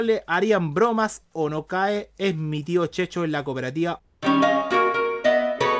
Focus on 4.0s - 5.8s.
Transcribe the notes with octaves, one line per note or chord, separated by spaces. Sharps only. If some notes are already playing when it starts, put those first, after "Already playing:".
D#3 G3 C#4
C#4 D#5 F5 G#5
A#3 F#4 G#4 A#4
A#4
B3 D#5 E5
F#4 G#4 A4 B4 C#5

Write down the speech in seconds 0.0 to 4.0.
le harían bromas o no cae es mi tío Checho en la cooperativa